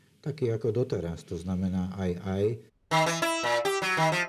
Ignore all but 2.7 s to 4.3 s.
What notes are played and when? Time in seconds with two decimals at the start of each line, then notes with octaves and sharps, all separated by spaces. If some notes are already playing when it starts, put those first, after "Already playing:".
2.91 D#3
3.06 E3
3.22 E4
3.43 A#2
3.65 G4
3.82 F#3
3.97 D#3
4.12 F3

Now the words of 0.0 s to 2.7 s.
Taký ako doteraz, to znamená aj aj,